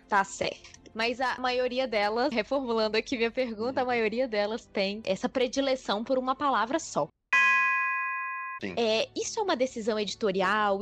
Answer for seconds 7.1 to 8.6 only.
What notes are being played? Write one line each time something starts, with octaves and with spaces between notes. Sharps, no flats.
C6 G#6 B6 D#7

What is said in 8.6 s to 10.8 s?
Sim. É, isso é uma decisão editorial?